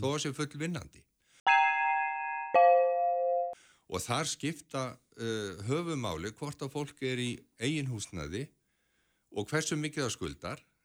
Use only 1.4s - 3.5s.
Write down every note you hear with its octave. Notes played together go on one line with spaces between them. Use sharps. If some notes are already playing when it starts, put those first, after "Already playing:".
G5 A#5 G#6 C7 D#7 E7
C5 F5